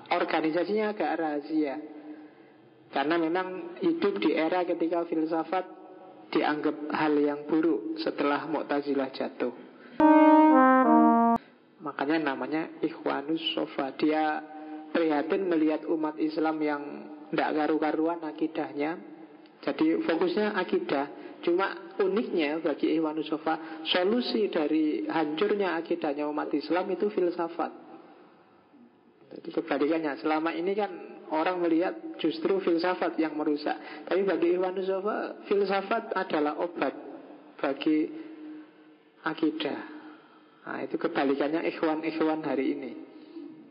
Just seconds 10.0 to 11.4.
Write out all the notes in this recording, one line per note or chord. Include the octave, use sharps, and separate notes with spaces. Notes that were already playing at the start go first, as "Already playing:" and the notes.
Already playing: D4 D#4
C4
A#3 D#4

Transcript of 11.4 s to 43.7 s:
Makanya namanya Ikhwanus Sofa. Dia prihatin melihat umat Islam yang tidak karu-karuan akidahnya. Jadi fokusnya akidah. Cuma uniknya bagi Ikhwanus Sofa, solusi dari hancurnya akidahnya umat Islam itu filsafat. Jadi kebalikannya, selama ini kan orang melihat justru filsafat yang merusak. Tapi bagi Ikhwanus Sofa, filsafat adalah obat bagi akidah. Nah, itu kebalikannya ikhwan-ikhwan hari ini.